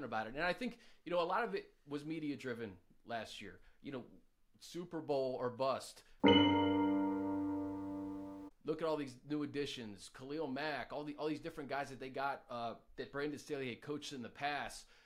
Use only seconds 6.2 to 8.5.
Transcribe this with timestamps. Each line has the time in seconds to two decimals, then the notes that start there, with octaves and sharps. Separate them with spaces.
6.24 G2 A#4 C7 F#7